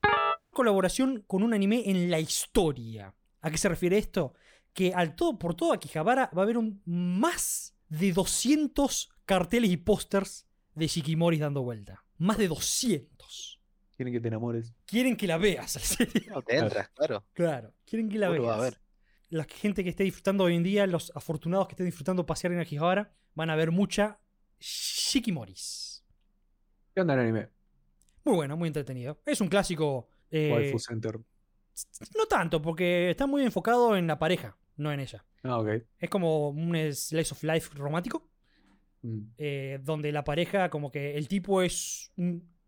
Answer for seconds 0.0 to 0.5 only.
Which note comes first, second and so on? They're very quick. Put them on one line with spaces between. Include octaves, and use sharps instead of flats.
G#4 A#4 D5 E5